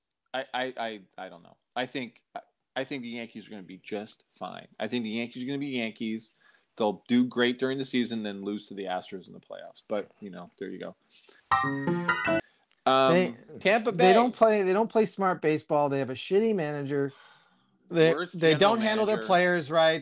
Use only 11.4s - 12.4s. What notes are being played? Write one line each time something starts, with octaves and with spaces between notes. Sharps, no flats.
G5 C6 D6 E6 A#6
C#3
F3
B5 D#6 F6 F#6 A#6 B6
G1 E4 F#6 B6 E7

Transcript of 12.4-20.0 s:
Um, They- Tampa Bay. They don't play. They don't play smart baseball. They have a shitty manager. They they don't handle their players right.